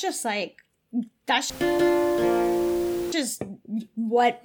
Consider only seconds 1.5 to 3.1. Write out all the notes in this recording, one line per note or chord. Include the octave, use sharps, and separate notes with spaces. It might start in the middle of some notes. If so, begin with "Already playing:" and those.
Already playing: C4
D4 F4
D4 F4
F3 A#3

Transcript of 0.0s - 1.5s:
just like that's